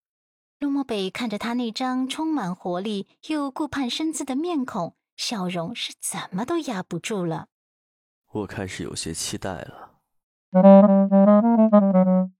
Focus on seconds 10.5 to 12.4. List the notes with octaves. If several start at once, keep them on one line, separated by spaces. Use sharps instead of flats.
F#3
G3
G#3
G3
G3
G#3
A#3
A3
G#3
G3
F#3
F#3